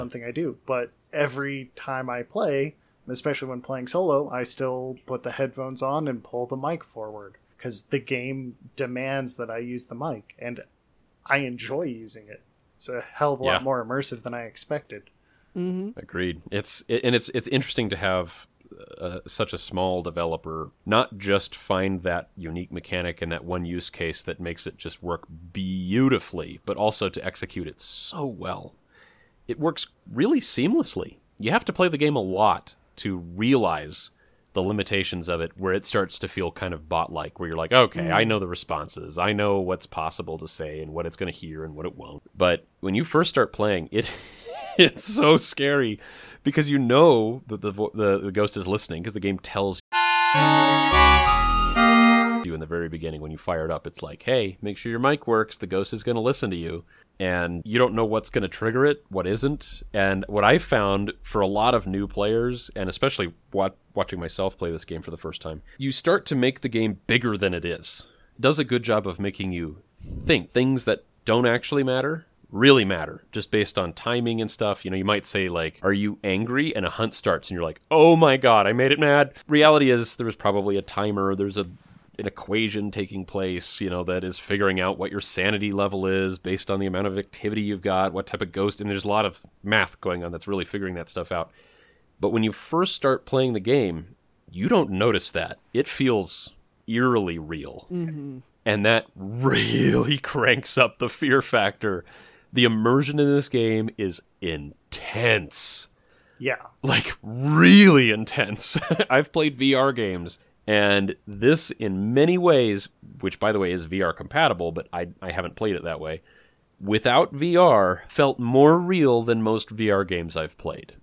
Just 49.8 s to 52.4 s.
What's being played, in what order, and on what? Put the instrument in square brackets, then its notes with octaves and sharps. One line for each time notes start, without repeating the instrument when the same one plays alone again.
[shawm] F4 [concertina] A5 F#6
[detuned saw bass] D3 [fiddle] C#4 D#4 [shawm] C#5
[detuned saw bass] C#2 [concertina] F#4 D6 [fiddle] G#5 B5
[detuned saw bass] E1 [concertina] D#6 [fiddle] F6
[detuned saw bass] A#3 [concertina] G4 F5 [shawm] D#5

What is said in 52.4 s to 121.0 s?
you in the very beginning when you fire it up it's like hey make sure your mic works. The ghost is going to listen to you and you don't know what's going to trigger it what isn't. And what i found for a lot of new players and especially wat- watching myself play this game for the first time you start to make the game bigger than it is. It does a good job of making you think. Things that don't actually matter really matter just based on timing and stuff. You know you might say like are you angry? And a hunt starts and you're like oh my god i made it mad. Reality is there was probably a timer there's a an equation taking place you know that is figuring out what your sanity level is based on the amount of activity you've got what type of ghost and there's a lot of math going on that's really figuring that stuff out but when you first start playing the game you don't notice that it feels eerily real mm-hmm. and that really cranks up the fear factor. The immersion in this game is intense. yeah Like, really intense. I've played VR games, and this, in many ways, which by the way is VR compatible, but I, I haven't played it that way, without VR, felt more real than most VR games I've played.